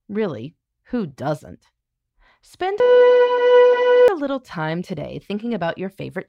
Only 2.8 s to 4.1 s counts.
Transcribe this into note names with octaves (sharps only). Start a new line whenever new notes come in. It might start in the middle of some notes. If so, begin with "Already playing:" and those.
Already playing: B4
B4
B4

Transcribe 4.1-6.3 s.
a little time today thinking about your favorite